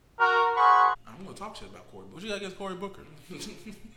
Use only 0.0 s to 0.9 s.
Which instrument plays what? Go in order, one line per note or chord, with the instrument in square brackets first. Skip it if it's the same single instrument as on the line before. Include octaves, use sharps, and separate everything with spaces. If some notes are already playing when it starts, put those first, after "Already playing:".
[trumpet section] F#4 A#4
F#4 G#4 C5 F#5 B5 C#6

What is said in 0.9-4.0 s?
I'm gonna talk shit about Cory What Booker. you got against Cory Booker?